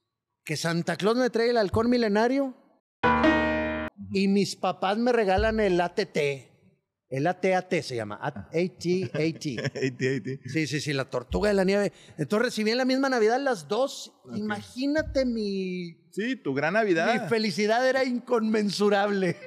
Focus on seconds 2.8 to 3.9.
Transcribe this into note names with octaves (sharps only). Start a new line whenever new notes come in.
D#2 B4
D#4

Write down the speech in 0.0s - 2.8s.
que Santa Claus me trae el halcón milenario